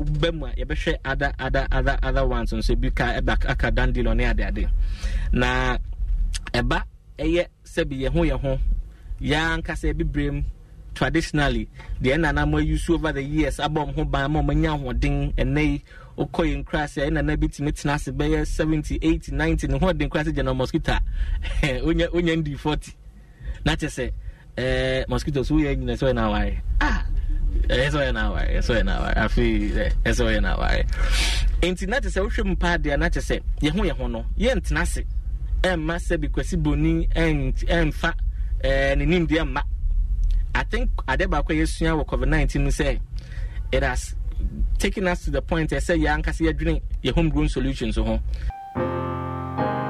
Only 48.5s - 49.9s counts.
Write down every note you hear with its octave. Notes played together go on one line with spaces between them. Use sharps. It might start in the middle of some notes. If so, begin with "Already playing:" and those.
Already playing: G5
F2 C3 F3 C4
C3 D#3 G#3 C4 G#5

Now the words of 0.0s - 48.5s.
bɛ mu a yɛbɛhwɛ other other other other ones nso bi ka ɛba aka dandelion ne ade ade. Na ɛba ɛyɛ sɛbi yɛn ho yɛn ho yɛn ankasa ebibrem mu traditionally deɛ ɛnana mo use over the years abɔ ɔmo ho ban ma ɔmo anya ahoɔden ɛnɛ yi okɔ yɛn kura sɛ ɛnana bi tumi tena ase bɛyɛ seventy eighty ninety ne ho ɔden kura sɛ gyina mosquito a onya onya ndi forty. Na kyɛ sɛ ɛɛ mosquito so woyɛ nyina sɛ ɔyɛ na awaare ah! Ɛyɛ sɛ ɔyɛ na awaare ɛyɛ sɛ ɔyɛ na awaare afei ɛyɛ sɛ ɔyɛ na awaare nti na kyɛ sɛ wohwɛ mu paa deɛ na kyɛ sɛ yɛn ho yɛn ho no yɛn ntena ase. Ɛmma sɛ bi kwasi broni ɛmfa ɛɛ ne nimdeɛ mma. Think ade baako a yɛsua wɔ COVID nineteen sɛ it has taken us to the point ɛsɛ yɛn ankasa yɛdwene yɛ homegrown solutions ho